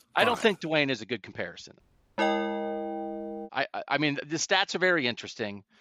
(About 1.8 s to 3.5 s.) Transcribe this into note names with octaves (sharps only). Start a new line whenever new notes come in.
G#3 E4 A#4 D#5 G5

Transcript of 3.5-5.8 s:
I, I, I mean, the stats are very interesting.